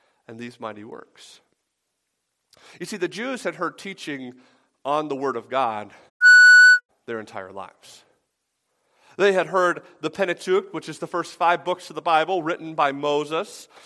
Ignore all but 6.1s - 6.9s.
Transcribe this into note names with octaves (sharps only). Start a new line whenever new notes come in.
F#6